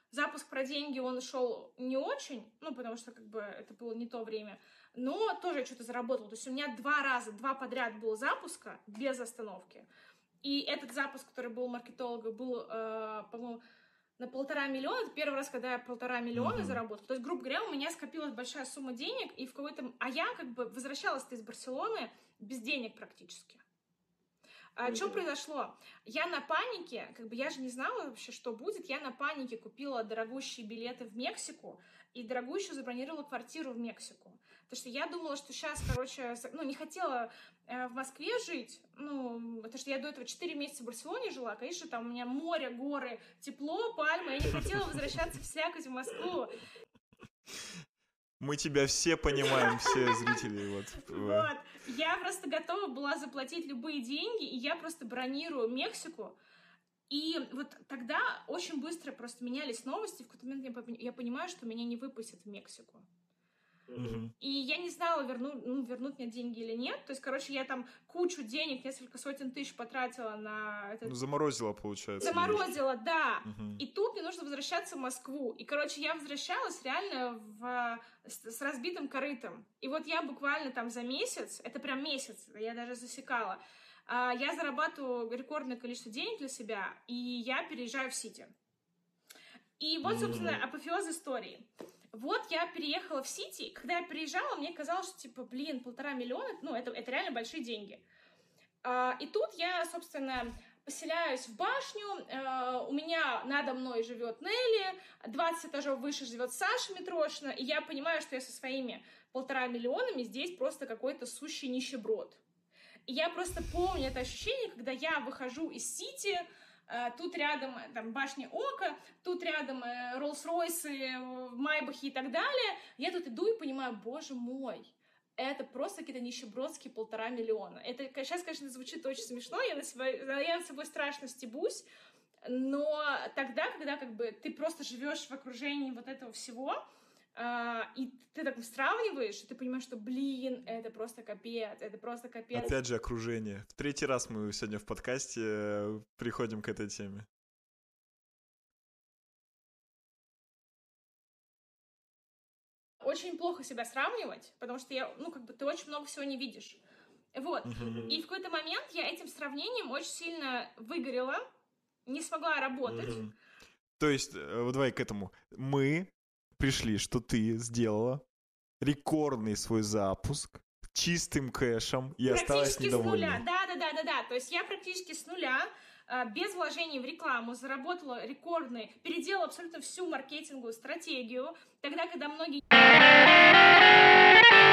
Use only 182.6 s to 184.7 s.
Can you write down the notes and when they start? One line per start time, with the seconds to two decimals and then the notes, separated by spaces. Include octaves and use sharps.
182.73 A#3 C4
182.93 D#4
183.00 C4 D4
183.26 D#4 F4
183.53 F4 G4
183.76 G4
183.81 F#4 G#4
184.35 A4
184.43 A#4
184.51 G4 A4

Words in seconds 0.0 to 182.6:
Запуск про деньги, он шел не очень, ну, потому что, как бы, это было не то время, но тоже что-то заработал. То есть у меня два раза, два подряд было запуска без остановки. И этот запуск, который был у маркетолога, был, э, по-моему, на полтора миллиона. Это первый раз, когда я полтора миллиона mm-hmm. заработала. То есть, грубо говоря, у меня скопилась большая сумма денег, и в какой-то... А я как бы возвращалась из Барселоны без денег практически. А, что произошло? Я на панике, как бы я же не знала вообще, что будет, я на панике купила дорогущие билеты в Мексику и дорогущую забронировала квартиру в Мексику. Потому что я думала, что сейчас, короче, ну, не хотела э, в Москве жить, ну, потому что я до этого 4 месяца в Барселоне жила, конечно, там у меня море, горы, тепло, пальмы, я не хотела возвращаться в слякоть в Москву. Мы тебя все понимаем, все зрители. Вот. вот. Я просто готова была заплатить любые деньги, и я просто бронирую Мексику. И вот тогда очень быстро просто менялись новости. В какой-то момент я понимаю, что меня не выпустят в Мексику. И я не знала, верну, ну, вернут мне деньги или нет. То есть, короче, я там кучу денег, несколько сотен тысяч потратила на это. Ну, заморозила, получается. Заморозила, да. Угу. И тут мне нужно возвращаться в Москву. И, короче, я возвращалась реально в... с, с разбитым корытом. И вот я буквально там за месяц, это прям месяц, я даже засекала, а, я зарабатываю рекордное количество денег для себя, и я переезжаю в Сити. И вот, собственно, апофеоз истории. Вот я переехала в Сити, когда я приезжала, мне казалось, что, типа, блин, полтора миллиона, ну, это, это реально большие деньги. А, и тут я, собственно, поселяюсь в башню, uh, у меня надо мной живет Нелли, 20 этажов выше живет Саша Митрошина, и я понимаю, что я со своими полтора миллионами здесь просто какой-то сущий нищеброд. И я просто помню это ощущение, когда я выхожу из Сити, Э, тут рядом э, там башня Ока, тут рядом э, Роллс-Ройсы, Майбахи и так далее. Я тут иду и понимаю, боже мой, это просто какие-то нищебродские полтора миллиона. Это сейчас, конечно, звучит очень смешно, я на, себя, я над собой страшно стебусь, но тогда, когда как бы ты просто живешь в окружении вот этого всего, и ты так сравниваешь, и ты понимаешь, что, блин, это просто капец, это просто капец. Опять же, окружение. В третий раз мы сегодня в подкасте э, приходим к этой теме. Очень плохо себя сравнивать, потому что я, ну, как бы ты очень много всего не видишь. Вот. И в какой-то момент я этим сравнением очень сильно выгорела, не смогла работать. То есть, э, вот давай к этому. Мы пришли, что ты сделала рекордный свой запуск чистым кэшем и осталась недовольна. с нуля, да, да, да, да, да. То есть я практически с нуля а, без вложений в рекламу заработала рекордный, переделала абсолютно всю маркетинговую стратегию, тогда, когда многие